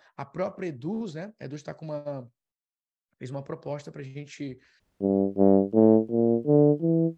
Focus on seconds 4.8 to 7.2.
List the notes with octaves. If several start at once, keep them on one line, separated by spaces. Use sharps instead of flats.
G2
G2
A2
A#2
D3
E3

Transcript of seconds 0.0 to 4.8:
A própria Eduz, né? A Eduz está com uma fez uma proposta para a gente